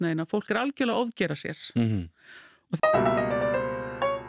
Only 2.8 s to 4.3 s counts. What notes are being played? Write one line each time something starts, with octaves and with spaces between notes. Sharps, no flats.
D#5
C#2 B2 G3 A#3 E5
E5
D#5
D5
D5
C5
C#5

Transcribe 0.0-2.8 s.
veginn að fólk er algjörlega ofgera sér Mm og